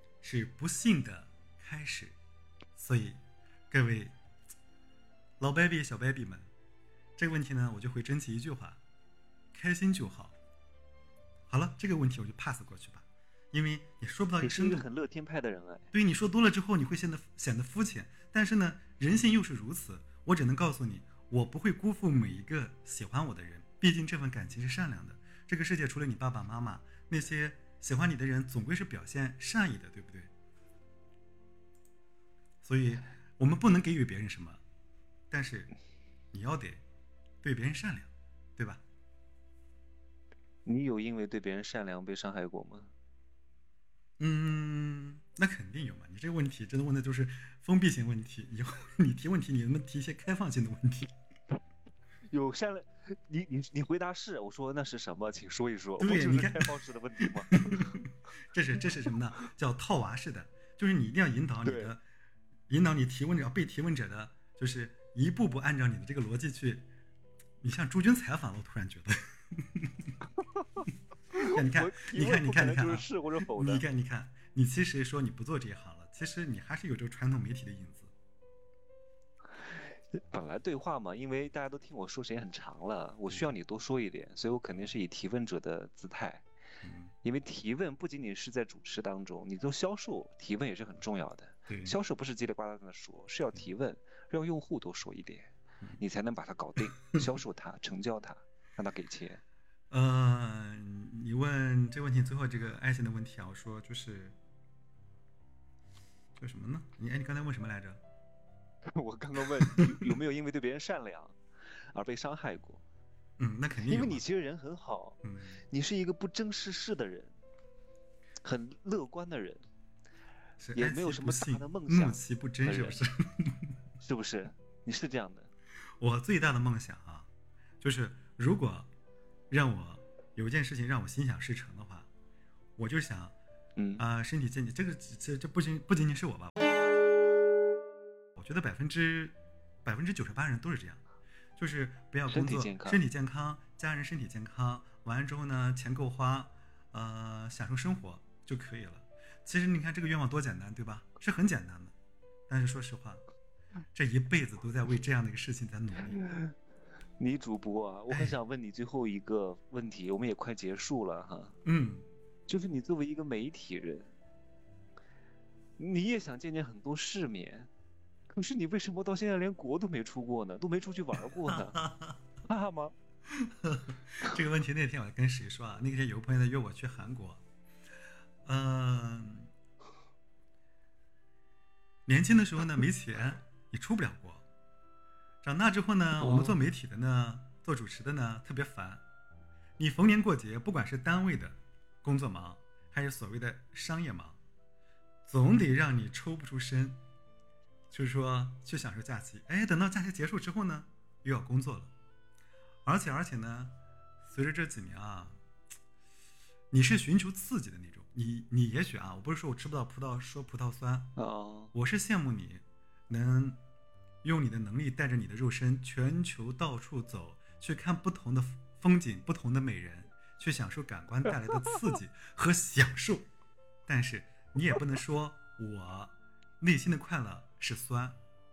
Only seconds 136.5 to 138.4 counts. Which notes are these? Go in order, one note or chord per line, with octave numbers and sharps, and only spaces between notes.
G#3 D4